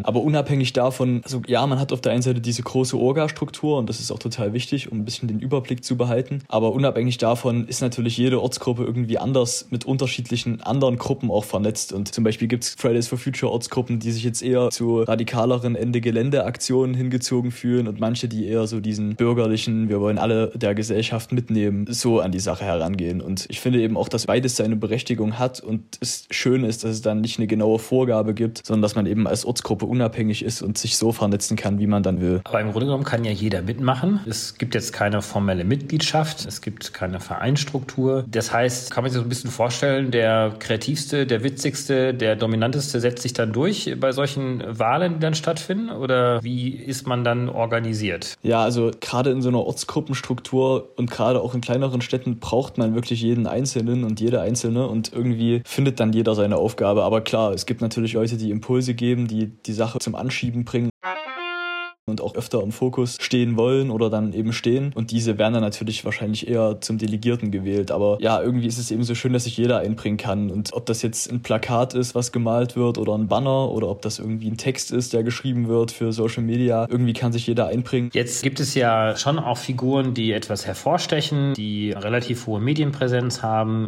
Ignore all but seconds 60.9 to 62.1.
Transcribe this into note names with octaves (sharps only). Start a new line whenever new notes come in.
F#3
D#4
C4
F4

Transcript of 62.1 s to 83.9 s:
und auch öfter im Fokus stehen wollen oder dann eben stehen. Und diese werden dann natürlich wahrscheinlich eher zum Delegierten gewählt. Aber ja, irgendwie ist es eben so schön, dass sich jeder einbringen kann. Und ob das jetzt ein Plakat ist, was gemalt wird oder ein Banner oder ob das irgendwie ein Text ist, der geschrieben wird für Social Media, irgendwie kann sich jeder einbringen. Jetzt gibt es ja schon auch Figuren, die etwas hervorstechen, die relativ hohe Medienpräsenz haben.